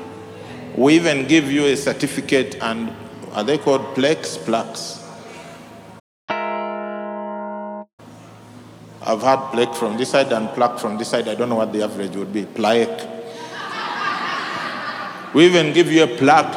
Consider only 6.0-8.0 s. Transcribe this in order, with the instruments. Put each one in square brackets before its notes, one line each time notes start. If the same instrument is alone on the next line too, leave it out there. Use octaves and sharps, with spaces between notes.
[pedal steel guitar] G#3 F4 A#4 E5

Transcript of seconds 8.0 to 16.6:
I've had plaque from this side and plaque from this side. I don't know what the average would be. Plaque. We even give you a plaque.